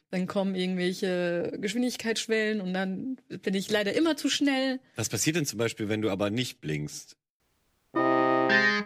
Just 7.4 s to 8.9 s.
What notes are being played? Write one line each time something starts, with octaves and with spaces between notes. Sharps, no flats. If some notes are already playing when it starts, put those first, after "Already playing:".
C3 E4 D#5
G#3 G6 A6 A#6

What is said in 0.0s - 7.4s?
Dann kommen irgendwelche Geschwindigkeitsschwellen und dann bin ich leider immer zu schnell. Was passiert denn zum Beispiel, wenn du aber nicht blinkst?